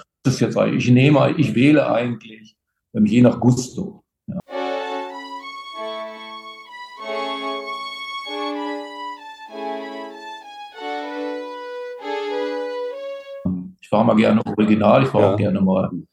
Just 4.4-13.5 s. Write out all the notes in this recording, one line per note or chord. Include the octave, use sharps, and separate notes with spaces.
C#4 F#4 A4 D5
A5
B5
C#6
A3 E4 A4
C#6
B5
A3 C#4 G#4 C#6
C#6
D4 G#4
B5
A5
A3 C#4 E4 G#4 G#5
B5
A5
G#5
D4 F#4 A4 F#5
B4
D4 G#4 A4
B4
C#5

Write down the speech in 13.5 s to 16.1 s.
Ich fahre mal gerne Original, ich fahre ja. auch gerne mal